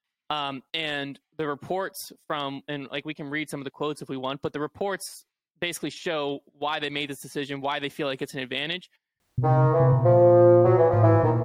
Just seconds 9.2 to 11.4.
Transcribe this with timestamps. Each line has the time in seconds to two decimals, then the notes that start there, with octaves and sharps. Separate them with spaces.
9.38 B2
9.43 C3 D#3
9.74 E3
9.80 C3
9.92 B2
10.04 A#2 F3
10.64 F#3
10.78 E3
10.91 A2 F3
11.02 E3
11.23 A#2 D#3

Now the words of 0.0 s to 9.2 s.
Um, and the reports from and like we can read some of the quotes if we want, but the reports basically show why they made this decision, why they feel like it's an advantage.